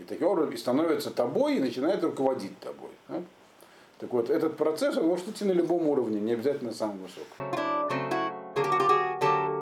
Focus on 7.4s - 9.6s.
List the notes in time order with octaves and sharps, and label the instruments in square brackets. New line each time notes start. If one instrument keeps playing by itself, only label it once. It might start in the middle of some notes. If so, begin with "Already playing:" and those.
Already playing: [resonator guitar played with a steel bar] C#3 F#3 A3 C4
F4
D4 E4
C#3 F#3 A3 C4
E4 F#4
D3 F#3 A#3 G#4
G4
F#4
F4 G4
F#4 G#4
D3 F#3 A#3 G4 A4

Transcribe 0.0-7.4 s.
таким образом и становится тобой и начинает руководить тобой. Так вот, этот процесс он может идти на любом уровне, не обязательно на самом высоком.